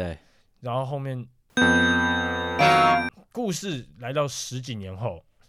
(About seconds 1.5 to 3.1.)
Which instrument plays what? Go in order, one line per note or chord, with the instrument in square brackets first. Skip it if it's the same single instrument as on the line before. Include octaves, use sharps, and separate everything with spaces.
[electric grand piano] F2 B3 [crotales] G6
[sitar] D#3 F#3 [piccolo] F5 [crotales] D7